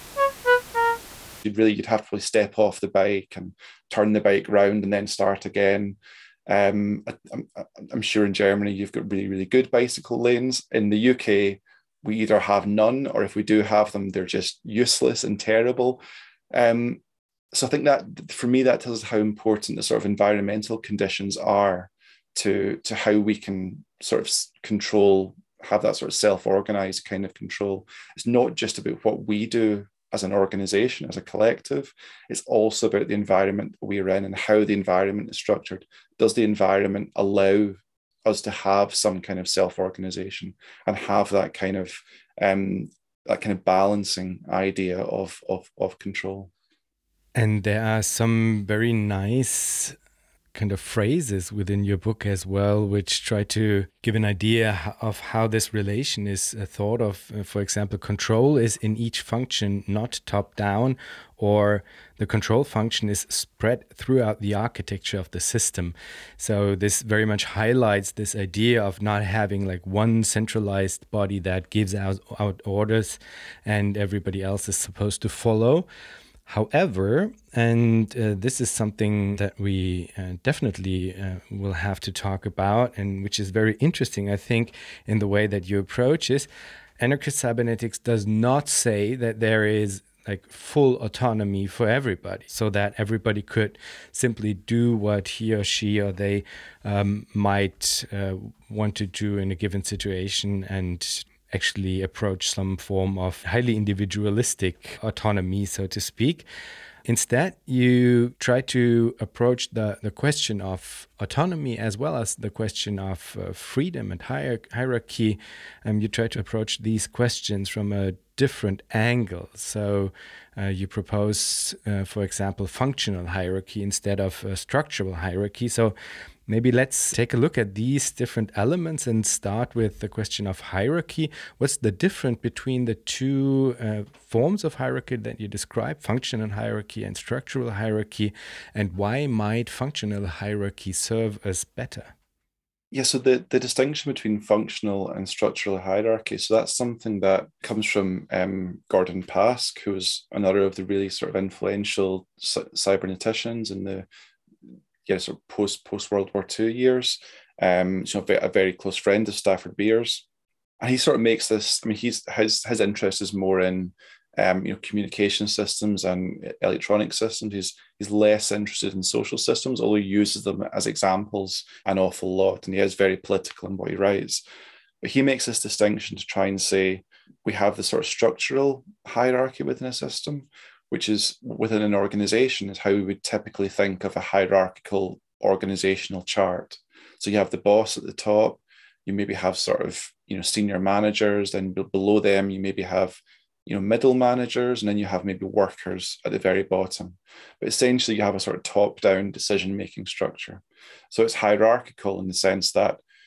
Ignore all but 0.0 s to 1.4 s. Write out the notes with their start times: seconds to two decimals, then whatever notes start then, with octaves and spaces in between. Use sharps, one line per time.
0.18 C#5
0.46 B4
0.76 A#4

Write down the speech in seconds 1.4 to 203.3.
You'd really, you'd have to really step off the bike and turn the bike round and then start again. Um, I, am I'm sure in Germany you've got really, really good bicycle lanes. In the UK, we either have none or if we do have them, they're just useless and terrible. Um, so I think that for me, that tells us how important the sort of environmental conditions are to, to how we can sort of control, have that sort of self-organized kind of control. It's not just about what we do as an organization, as a collective. It's also about the environment we're in and how the environment is structured. Does the environment allow us to have some kind of self-organization and have that kind of um, that kind of balancing idea of, of, of control? And there are some very nice kind of phrases within your book as well, which try to give an idea of how this relation is uh, thought of. Uh, for example, control is in each function, not top down, or the control function is spread throughout the architecture of the system. So, this very much highlights this idea of not having like one centralized body that gives out, out orders and everybody else is supposed to follow However, and uh, this is something that we uh, definitely uh, will have to talk about, and which is very interesting, I think, in the way that you approach is anarchist cybernetics does not say that there is like full autonomy for everybody so that everybody could simply do what he or she or they um, might uh, want to do in a given situation and actually approach some form of highly individualistic autonomy, so to speak. Instead, you try to approach the, the question of autonomy as well as the question of uh, freedom and hier hierarchy. Um, you try to approach these questions from a different angle. So uh, you propose, uh, for example, functional hierarchy instead of structural hierarchy. So Maybe let's take a look at these different elements and start with the question of hierarchy. What's the difference between the two uh, forms of hierarchy that you describe, functional hierarchy and structural hierarchy, and why might functional hierarchy serve us better? Yeah, so the, the distinction between functional and structural hierarchy, so that's something that comes from um, Gordon Pask, who was another of the really sort of influential cyberneticians in the yeah, sort of post post World War II years. Um, so a very close friend of Stafford Beer's, and he sort of makes this. I mean, he's his his interest is more in um, you know communication systems and electronic systems. He's he's less interested in social systems, although he uses them as examples an awful lot, and he is very political in what he writes. But he makes this distinction to try and say we have the sort of structural hierarchy within a system, which is within an organization, is how we would typically think of a hierarchical organizational chart. So you have the boss at the top, you maybe have sort of you know senior managers, then below them you maybe have you know middle managers, and then you have maybe workers at the very bottom. But essentially, you have a sort of top-down decision-making structure. So it's hierarchical in the sense that